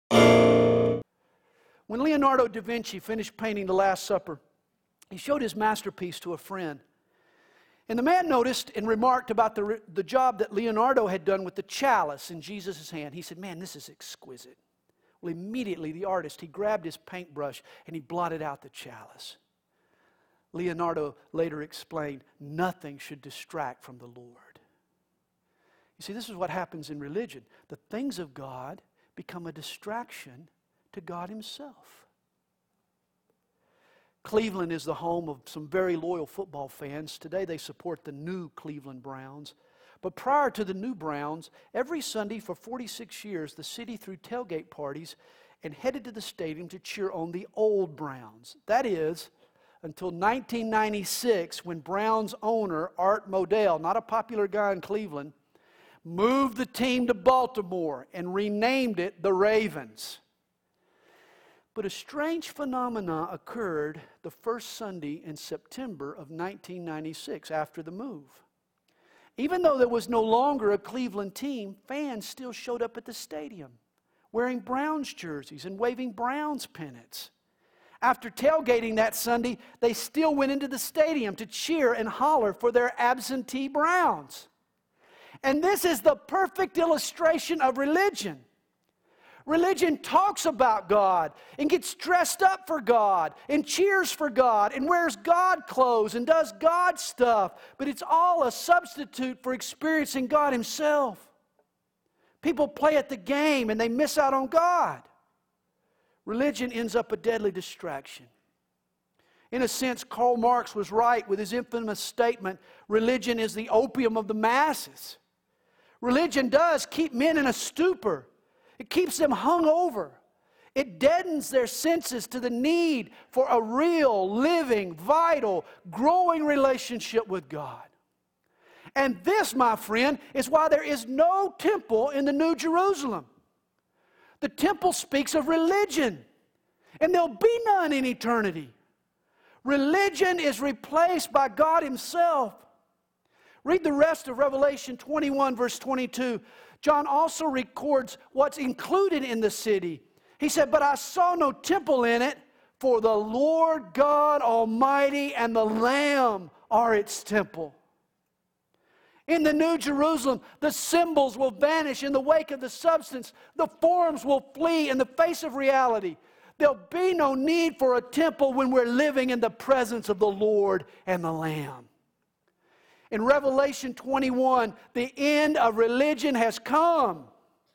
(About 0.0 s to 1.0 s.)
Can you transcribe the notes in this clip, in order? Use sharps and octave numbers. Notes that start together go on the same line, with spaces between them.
A#1 F2 A#3 D4 E4 F5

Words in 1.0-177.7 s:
When Leonardo da Vinci finished painting The Last Supper, he showed his masterpiece to a friend. And the man noticed and remarked about the, the job that Leonardo had done with the chalice in Jesus' hand. He said, Man, this is exquisite. Immediately the artist, he grabbed his paintbrush and he blotted out the chalice. Leonardo later explained, nothing should distract from the Lord. You see, this is what happens in religion. The things of God become a distraction to God Himself. Cleveland is the home of some very loyal football fans. Today they support the new Cleveland Browns. But prior to the new Browns, every Sunday for 46 years, the city threw tailgate parties and headed to the stadium to cheer on the old Browns. That is, until 1996, when Browns owner Art Modell, not a popular guy in Cleveland, moved the team to Baltimore and renamed it the Ravens. But a strange phenomenon occurred the first Sunday in September of 1996 after the move. Even though there was no longer a Cleveland team, fans still showed up at the stadium wearing Browns jerseys and waving Browns pennants. After tailgating that Sunday, they still went into the stadium to cheer and holler for their absentee Browns. And this is the perfect illustration of religion. Religion talks about God and gets dressed up for God and cheers for God and wears God clothes and does God stuff, but it's all a substitute for experiencing God Himself. People play at the game and they miss out on God. Religion ends up a deadly distraction. In a sense, Karl Marx was right with his infamous statement religion is the opium of the masses. Religion does keep men in a stupor. It keeps them hung over. It deadens their senses to the need for a real, living, vital, growing relationship with God. And this, my friend, is why there is no temple in the New Jerusalem. The temple speaks of religion, and there'll be none in eternity. Religion is replaced by God Himself. Read the rest of Revelation 21, verse 22. John also records what's included in the city. He said, But I saw no temple in it, for the Lord God Almighty and the Lamb are its temple. In the New Jerusalem, the symbols will vanish in the wake of the substance. The forms will flee in the face of reality. There'll be no need for a temple when we're living in the presence of the Lord and the Lamb. In Revelation 21, the end of religion has come.